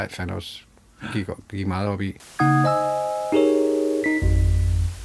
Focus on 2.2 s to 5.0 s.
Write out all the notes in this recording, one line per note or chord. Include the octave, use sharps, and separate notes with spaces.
C#3 A#3 D#4 F#5 D#6 G#6
C5 D#5 G#5 E6
D#4 G4 G#4 A#4 C#5
D#4 B6
G#1 F2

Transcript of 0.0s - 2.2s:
Leif han også gik, gik meget op i.